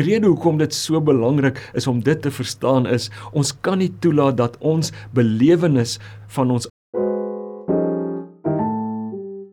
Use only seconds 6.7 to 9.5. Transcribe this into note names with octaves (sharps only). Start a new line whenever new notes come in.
G#3 F#4 G#4 B4 C5
F3 G3 C#4 D#4 G#4 A4
D#3 G3 E4 A#4
A2 A5
G3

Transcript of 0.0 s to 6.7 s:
rede hoekom dit so belangrik is om dit te verstaan is ons kan nie toelaat dat ons belewenis van ons